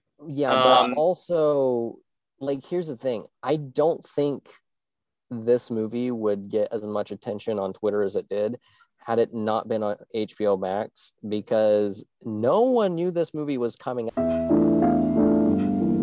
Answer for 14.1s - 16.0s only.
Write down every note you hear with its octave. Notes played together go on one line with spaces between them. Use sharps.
E2 E5
E3 A3 D4 F4
E2 F5
E3 A3 D4 F4
G1
E3 A#3